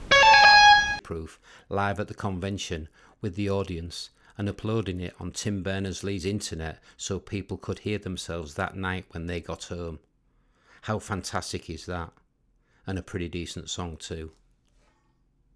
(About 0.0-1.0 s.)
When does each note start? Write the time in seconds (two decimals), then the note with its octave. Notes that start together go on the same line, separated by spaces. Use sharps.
0.12 C#5
0.23 A5
0.34 G#5
0.45 G#5